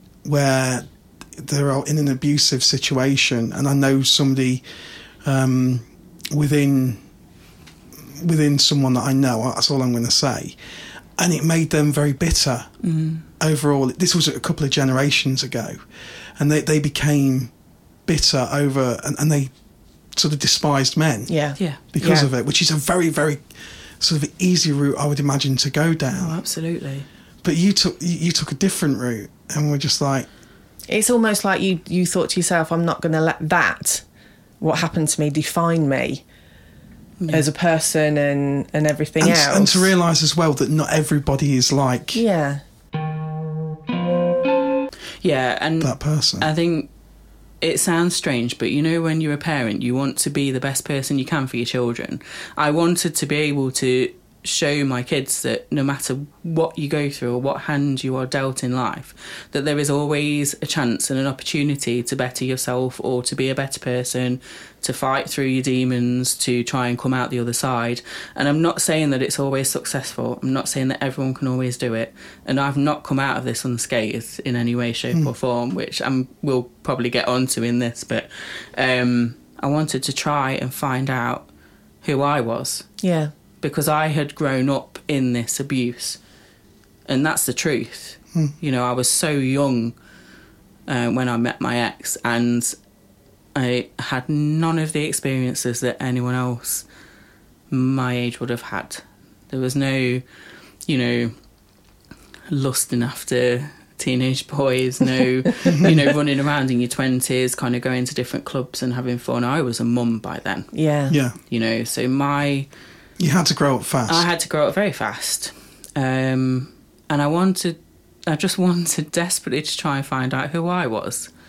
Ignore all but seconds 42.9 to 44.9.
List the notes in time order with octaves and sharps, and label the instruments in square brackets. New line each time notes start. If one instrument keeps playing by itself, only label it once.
[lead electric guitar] D#3
F3 B3
[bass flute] C5
[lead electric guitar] C#4 A5